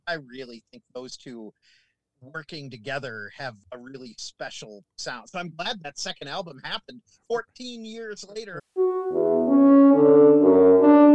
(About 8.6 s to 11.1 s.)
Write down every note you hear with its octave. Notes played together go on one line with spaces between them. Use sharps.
F#4
E2
C#4
D3
F#2
D4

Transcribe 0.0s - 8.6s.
I I really think those two working together have a really special sound. So I'm glad that second album happened 14 years later.